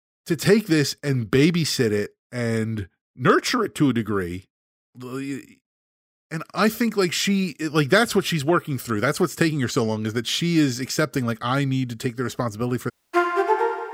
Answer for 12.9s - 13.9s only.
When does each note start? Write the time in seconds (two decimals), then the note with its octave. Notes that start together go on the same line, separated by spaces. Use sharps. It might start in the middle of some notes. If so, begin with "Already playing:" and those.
13.14 F4
13.36 G4
13.47 A4
13.59 A#4